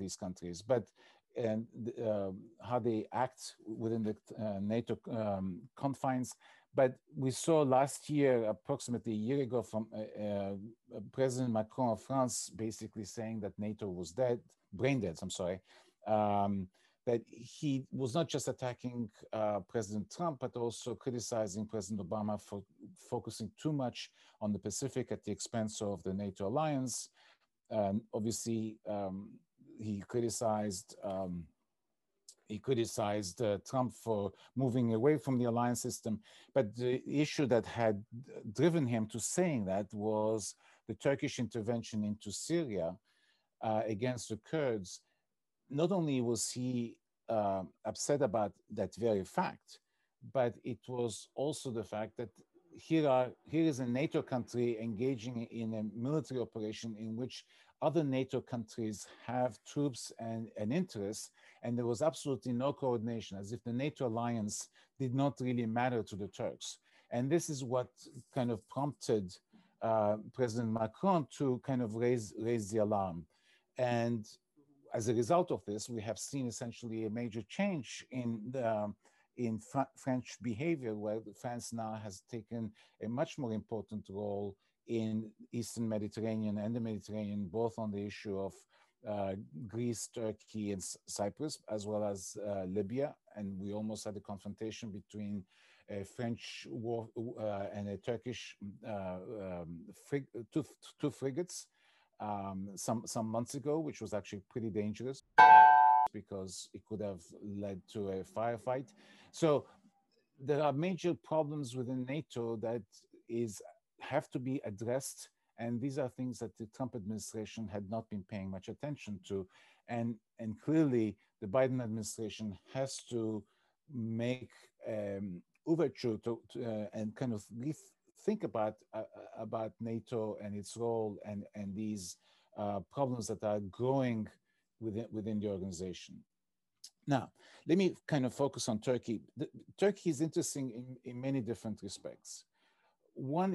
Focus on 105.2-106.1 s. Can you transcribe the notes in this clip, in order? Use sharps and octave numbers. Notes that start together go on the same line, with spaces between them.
F#5 A5 B5 G6